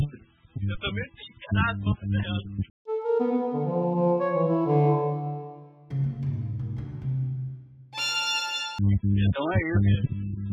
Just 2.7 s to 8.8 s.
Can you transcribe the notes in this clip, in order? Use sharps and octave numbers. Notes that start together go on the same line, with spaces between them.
A4
A#4
B3
B3
D3
F3
F3
C#5
E3
E4
D3
C#3 F3
A#3
E1 G#2
A#2
D2 D3
C3
A5 F6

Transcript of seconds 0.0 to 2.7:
Eu desesperado, tô ferrado.